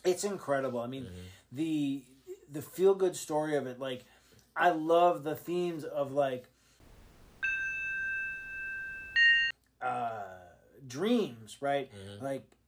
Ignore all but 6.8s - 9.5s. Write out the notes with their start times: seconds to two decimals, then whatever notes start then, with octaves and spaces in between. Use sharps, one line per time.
7.43 G6 E7
9.16 A#6 F7